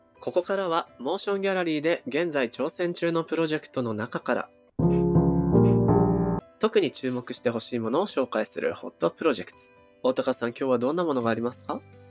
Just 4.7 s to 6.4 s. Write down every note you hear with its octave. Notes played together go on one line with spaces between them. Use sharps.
C#2 C#3 F3
C#2 C#3 F3
A#1 A#2 G3 A#3
A#1 A#2 G3 A#3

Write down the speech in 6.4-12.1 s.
特に注目してほしいものを紹介するホットプロジェクト。大高さん、今日はどんなものがありますか？